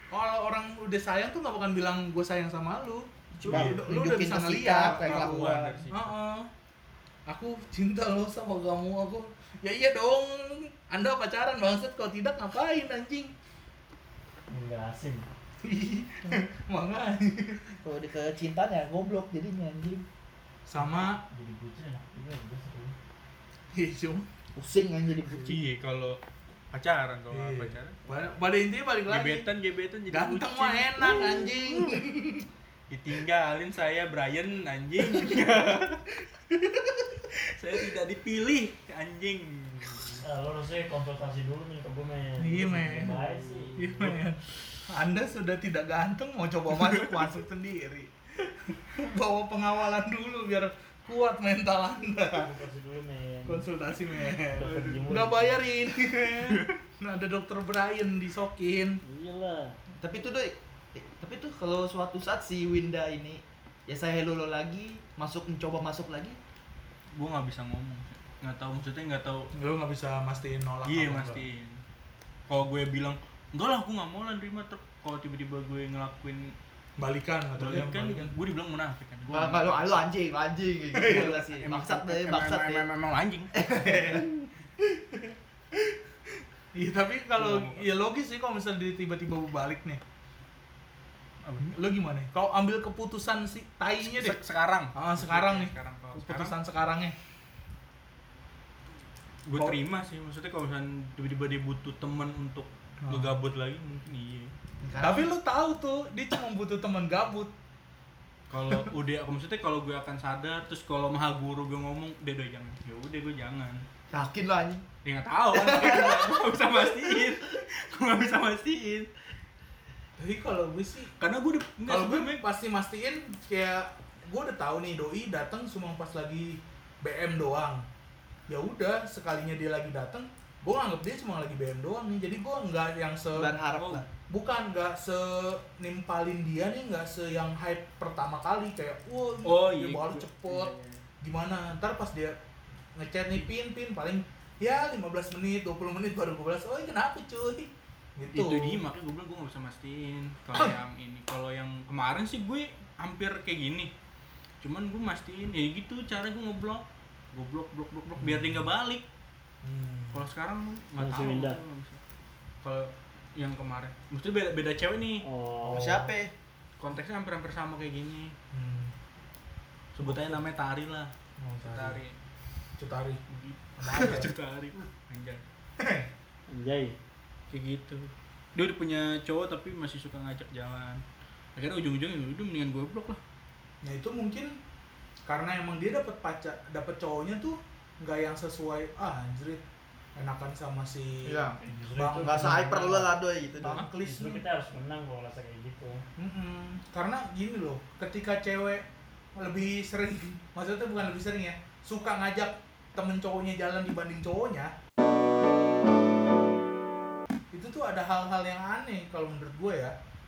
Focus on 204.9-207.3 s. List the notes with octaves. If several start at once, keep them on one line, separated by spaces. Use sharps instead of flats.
B2 F#3 B3 D4 A4 D5
F#3 B3 D4 A4 D5
A2 F#3 B3 D4 A4 D5
F#3 B3 D4 A4 D5